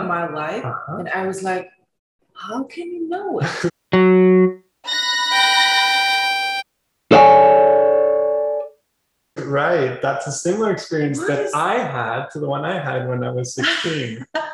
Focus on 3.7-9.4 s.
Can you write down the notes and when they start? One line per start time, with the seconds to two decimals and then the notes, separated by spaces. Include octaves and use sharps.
3.93 F#3
4.86 B5 F#6 A#6
5.32 G5
7.12 A4 C#5 D5 F#5 G#5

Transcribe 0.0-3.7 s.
in my life, Uh-huh. and I was like, how can you know it?